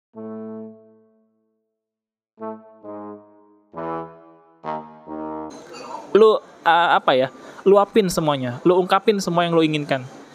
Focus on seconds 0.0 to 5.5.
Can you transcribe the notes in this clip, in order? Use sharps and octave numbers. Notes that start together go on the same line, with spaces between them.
A2 A3
A2 A3
G#2 G#3
E2 E3
D#2 D#3
D#2 D#3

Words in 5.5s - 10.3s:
Lu uh, apa ya? Luapin semuanya? Lu ungkapin semua yang lu inginkan.